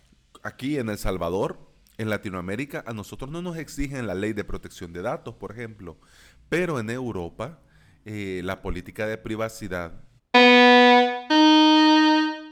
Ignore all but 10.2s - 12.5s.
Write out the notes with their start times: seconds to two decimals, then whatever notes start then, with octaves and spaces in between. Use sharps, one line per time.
10.35 B3
11.31 D#4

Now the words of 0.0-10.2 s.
aquí en El Salvador, en Latinoamérica, a nosotros no nos exigen la ley de protección de datos, por ejemplo, pero en Europa eh, la política de privacidad